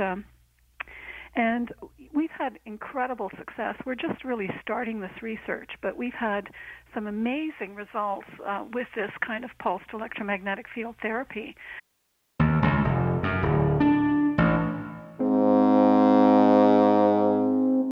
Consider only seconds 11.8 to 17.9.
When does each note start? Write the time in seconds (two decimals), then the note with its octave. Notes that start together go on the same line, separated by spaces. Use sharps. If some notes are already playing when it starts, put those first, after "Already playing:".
12.39 D#2
12.62 C#2
12.84 F1
13.23 F#2
13.42 D1
13.80 D4
14.38 A1
15.20 G#2 C4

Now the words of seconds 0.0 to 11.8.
Um, and we've had incredible success. We're just really starting this research, but we've had some amazing results uh, with this kind of pulsed electromagnetic field therapy.